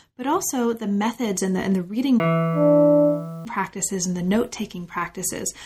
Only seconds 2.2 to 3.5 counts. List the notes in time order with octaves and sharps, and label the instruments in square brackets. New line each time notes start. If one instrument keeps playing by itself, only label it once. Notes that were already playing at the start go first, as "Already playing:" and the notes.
Already playing: [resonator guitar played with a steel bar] E3
[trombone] D4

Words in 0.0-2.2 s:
but also the methods and the, and the reading